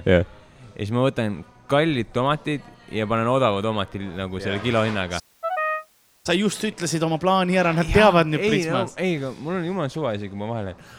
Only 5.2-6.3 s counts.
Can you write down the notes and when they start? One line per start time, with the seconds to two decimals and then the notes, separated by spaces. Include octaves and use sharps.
5.43 E5
5.50 F#5
5.57 D#5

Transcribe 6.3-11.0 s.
sa just ütlesid oma plaani ära, nad teavad nüüd Prismas. ei, aga mul on jumala suva isegi, kui ma vahele lähen.